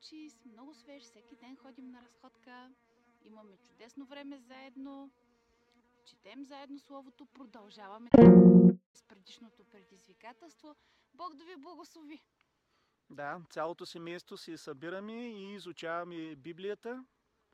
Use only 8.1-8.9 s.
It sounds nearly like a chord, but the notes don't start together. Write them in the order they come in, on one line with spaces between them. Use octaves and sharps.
C#4 A#3 F3 F#3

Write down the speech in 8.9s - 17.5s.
с предишното предизвикателство. Бог да ви благослови! Да, цялото семейство си събираме и изучаваме Библията